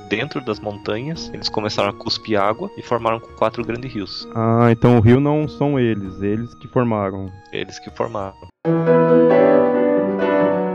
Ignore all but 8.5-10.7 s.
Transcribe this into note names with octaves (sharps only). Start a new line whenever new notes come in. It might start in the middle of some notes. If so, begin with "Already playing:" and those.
E3
B3 E4 B4
B3
D4 G4 C#5 E5
B3
D4 F#4
G3
D4 F#4 B4 E5
F#3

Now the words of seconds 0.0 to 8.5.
Dentro das montanhas, eles começaram a cuspir água e formaram quatro grandes rios. Ah, então o rio não são eles, eles que formaram. Eles que formaram.